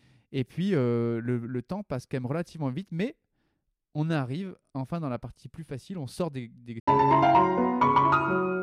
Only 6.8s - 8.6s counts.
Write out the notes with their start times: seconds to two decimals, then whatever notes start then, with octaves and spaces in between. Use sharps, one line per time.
6.87 C#3 A5 B5
6.99 A5 B5
7.11 E4 A#5 C6
7.22 F5 G5
7.34 F#3 A#5 C6
7.57 B3
7.81 C#3 B5 C#6
7.96 B5 C#6
8.04 E4
8.12 D#6 F6
8.28 F#3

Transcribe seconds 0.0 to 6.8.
Et puis le, le, temps passe quand même relativement vite, mais on arrive enfin dans la partie plus facile, on sort des,